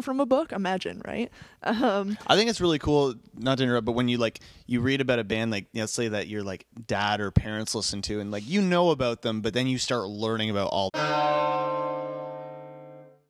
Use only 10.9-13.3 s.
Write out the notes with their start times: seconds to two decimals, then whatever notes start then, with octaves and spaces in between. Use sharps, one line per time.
10.94 D3 C4 D#4